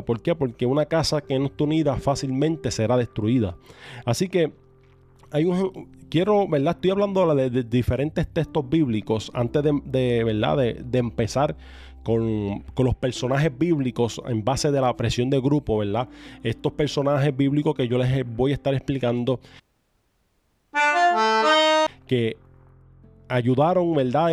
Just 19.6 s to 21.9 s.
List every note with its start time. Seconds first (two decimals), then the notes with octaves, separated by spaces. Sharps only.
20.75 D4
20.93 F4
21.13 A3
21.43 D#4